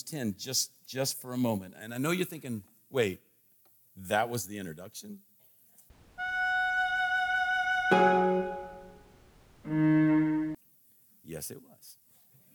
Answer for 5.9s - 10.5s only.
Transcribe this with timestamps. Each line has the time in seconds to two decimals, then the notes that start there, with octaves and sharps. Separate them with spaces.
6.19 F#5
7.91 F#3 G#4
9.67 D#3